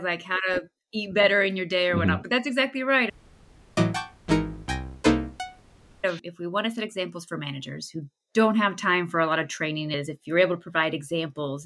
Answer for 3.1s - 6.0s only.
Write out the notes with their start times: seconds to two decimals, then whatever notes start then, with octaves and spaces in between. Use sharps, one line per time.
3.77 A2 E3 F#3 D#5 D6
3.94 F#5 G5 A5 C#6 D6 G6
4.28 G#1 E3 G#3 D#4 A#4 C#7
4.68 C2 G5 G#5 A#6
5.04 C2 A#3 D#4 A4 B4 C5
5.40 F#5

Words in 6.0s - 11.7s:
Of if we want to set examples for managers who don't have time for a lot of training, is if you're able to provide examples